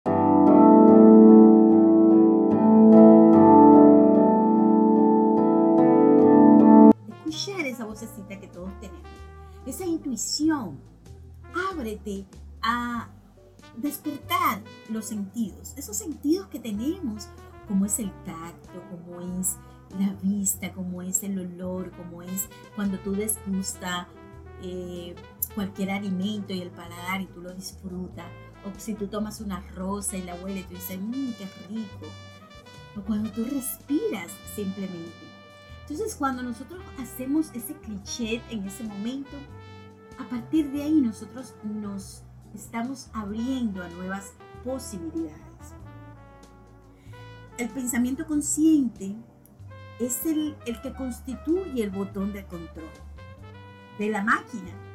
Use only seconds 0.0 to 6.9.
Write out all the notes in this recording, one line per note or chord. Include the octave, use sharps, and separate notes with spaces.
G2 E3 B3
B2 A3 E4
A2 G3 D4
E3 B3 E4
A2 G3 E4
D3 B3 E4
A2 E3 A3 E4
E3 B3 E4
G2 D3 A3 D4
B2 B3 E4
E3 A3 D4
D3 G3 B3
E3 G3 B3 D4
E3 B3 E4
D3 B3 E4
A2 G3 D4
D3 A3 D4